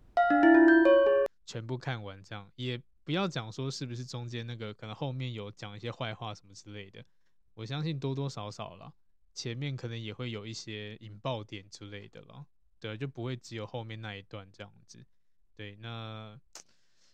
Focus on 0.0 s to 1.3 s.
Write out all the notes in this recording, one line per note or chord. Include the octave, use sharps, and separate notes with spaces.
F5
D4
E4
F4
G6
C#5
G#4